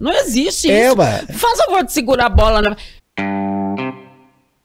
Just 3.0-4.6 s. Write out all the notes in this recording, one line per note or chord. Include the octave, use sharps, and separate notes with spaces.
G2
C3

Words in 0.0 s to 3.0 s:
Não existe É, isso. ué. Faz favor de segurar a bola na...